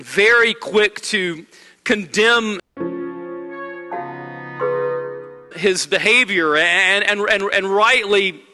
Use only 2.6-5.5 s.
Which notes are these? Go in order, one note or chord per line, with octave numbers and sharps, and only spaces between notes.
F3 C#4
C#5
C#3 B3 D#4 F#4 F5 A5
G#4 B4 C6